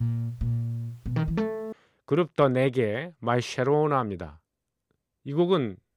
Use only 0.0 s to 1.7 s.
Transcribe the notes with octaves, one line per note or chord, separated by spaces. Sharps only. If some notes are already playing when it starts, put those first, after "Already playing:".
Already playing: A#2
A#2
B2
D#3
E3
A3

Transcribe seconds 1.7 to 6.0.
그룹 The Knack의 My Sharona입니다. 이 곡은